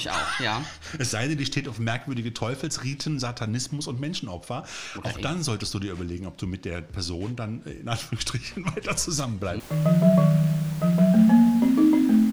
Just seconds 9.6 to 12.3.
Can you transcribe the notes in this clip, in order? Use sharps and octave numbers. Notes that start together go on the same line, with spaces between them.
D#3
F3
F#3
D#3
F3
F#3
A3
A#3
C4
D#4
C4
A3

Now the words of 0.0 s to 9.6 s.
ich auch, ja. Es sei denn, die steht auf merkwürdige Teufelsriten, Satanismus und Menschenopfer. Auch ey. dann solltest du dir überlegen, ob du mit der Person dann äh, in Anführungsstrichen weiter zusammenbleiben